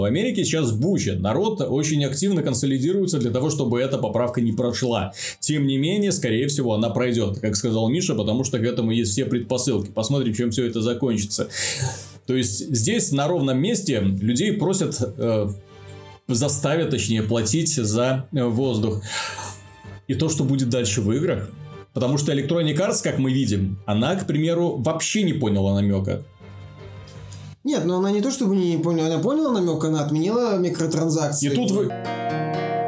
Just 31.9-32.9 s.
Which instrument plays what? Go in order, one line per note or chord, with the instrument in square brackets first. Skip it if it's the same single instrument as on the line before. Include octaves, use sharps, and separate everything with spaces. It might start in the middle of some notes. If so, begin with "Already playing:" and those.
Already playing: [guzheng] A#2 F#3 [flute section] F5
[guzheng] A#3 D#4 A#4
D#3
F#3 A#3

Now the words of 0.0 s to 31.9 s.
Америке сейчас буча. Народ очень активно консолидируется для того, чтобы эта поправка не прошла. Тем не менее, скорее всего, она пройдет, как сказал Миша, потому что к этому есть все предпосылки. Посмотрим, чем все это закончится. То есть, здесь на ровном месте людей просят, э, заставят, точнее, платить за э, воздух. И то, что будет дальше в играх, Потому что Electronic Arts, как мы видим, она, к примеру, вообще не поняла намека. Нет, но она не то чтобы не поняла, она поняла намек, она отменила микротранзакции. И тут,